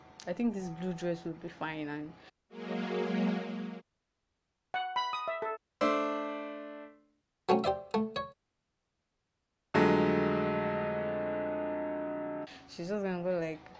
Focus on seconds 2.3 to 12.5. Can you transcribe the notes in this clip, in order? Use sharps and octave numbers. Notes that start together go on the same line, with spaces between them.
F#3 G#3 A#3
F#5
B5
D#6
E5
A4
A3 D4 C5 D5 C6 E6
F#3 A3 C4 C#4
G4 C5 D5 E5
A3
C#5
F2 D3 F#3 G#3 A3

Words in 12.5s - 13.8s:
she's just gonna go like,